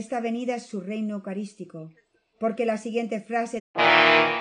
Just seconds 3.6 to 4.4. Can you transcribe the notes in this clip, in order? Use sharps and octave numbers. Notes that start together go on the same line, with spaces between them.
A#2 D#3 E3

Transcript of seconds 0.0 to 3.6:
esta venida es su reino eucarístico, porque la siguiente frase